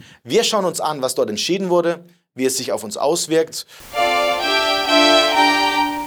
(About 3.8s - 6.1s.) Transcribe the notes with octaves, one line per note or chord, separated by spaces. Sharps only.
C4 F4 A4 D5 F5
D4 G4 E5 G5
D4 F4 A4 E5 G5
D4 G4 G5 A#5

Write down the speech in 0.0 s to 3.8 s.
Wir schauen uns an, was dort entschieden wurde, wie es sich auf uns auswirkt